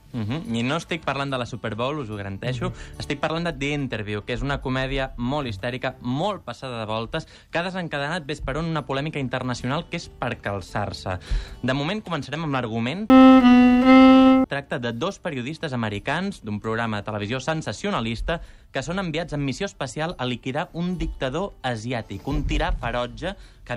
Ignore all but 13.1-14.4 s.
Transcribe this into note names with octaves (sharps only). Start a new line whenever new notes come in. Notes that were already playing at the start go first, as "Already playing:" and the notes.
Already playing: C4
B3
C4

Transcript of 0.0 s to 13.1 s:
Uh -huh. I no estic parlant de la Super Bowl, us ho garanteixo. Estic parlant de The Interview, que és una comèdia molt histèrica, molt passada de voltes, que ha desencadenat ves per on una polèmica internacional que és per calçar-se. De moment començarem amb l'argument.